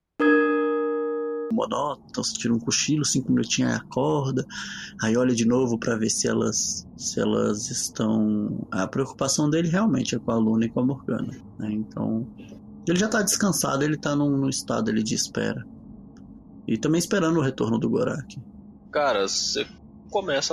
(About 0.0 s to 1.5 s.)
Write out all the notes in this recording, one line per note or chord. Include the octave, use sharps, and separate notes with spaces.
D4 A#4 D#6 G#6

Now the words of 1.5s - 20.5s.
monótono, então você tira um cochilo, cinco minutinhos aí acorda, aí olha de novo para ver se elas se elas estão a preocupação dele realmente é com a Luna e com a Morgana, né? Então ele já tá descansado, ele tá num, num estado de espera. E também esperando o retorno do Gorak. Cara, você começa